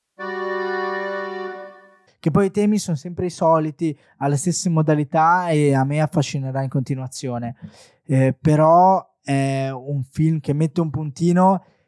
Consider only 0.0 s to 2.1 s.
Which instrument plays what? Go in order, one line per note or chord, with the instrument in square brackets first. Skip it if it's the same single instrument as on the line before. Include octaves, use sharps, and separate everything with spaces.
[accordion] G3 F#4 D5